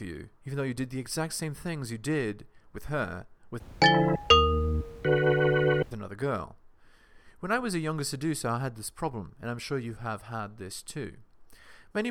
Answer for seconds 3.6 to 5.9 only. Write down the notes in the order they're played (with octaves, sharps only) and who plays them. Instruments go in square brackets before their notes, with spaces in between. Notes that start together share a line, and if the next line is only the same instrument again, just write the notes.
[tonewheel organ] D3 F3 E4 [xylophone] G#5 A6 G7
[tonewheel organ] D#2 [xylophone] A#4 D#6
[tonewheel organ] D3 F#4 B4